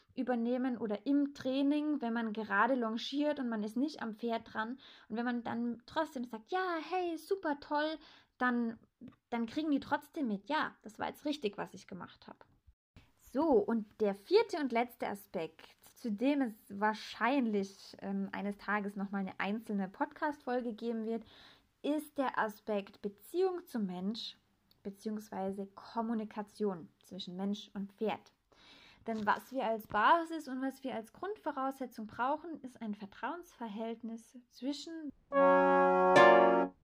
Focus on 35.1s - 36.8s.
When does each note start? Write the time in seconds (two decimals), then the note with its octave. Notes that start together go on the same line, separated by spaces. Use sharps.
35.33 F#3 C#4 C#5
36.16 A#3 F4 C#5 D5